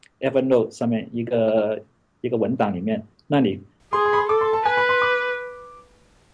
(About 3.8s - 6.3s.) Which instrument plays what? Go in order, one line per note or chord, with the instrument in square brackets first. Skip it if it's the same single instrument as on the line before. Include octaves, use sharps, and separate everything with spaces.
[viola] G#4 [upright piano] C6
[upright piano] C6
B5
C6
[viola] A4 [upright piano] D6
[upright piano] C6
A5
[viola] B4 [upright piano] G#5
[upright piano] B5
C6
D6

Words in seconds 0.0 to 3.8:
Evernote 上面一个 一个文档里面，那你